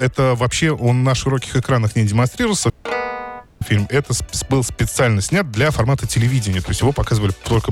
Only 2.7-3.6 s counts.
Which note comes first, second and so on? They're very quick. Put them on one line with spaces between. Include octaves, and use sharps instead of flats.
A#3 G#3 B3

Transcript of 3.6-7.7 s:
фильм. Это был специально снят для формата телевидения. То есть его показывали только